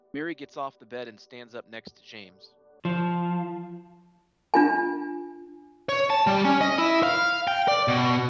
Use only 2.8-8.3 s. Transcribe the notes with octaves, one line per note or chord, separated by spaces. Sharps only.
F3
D4 F4 G#5
C#5
A5
G3
C#4
D#5
E4
F5
G5
D5
B2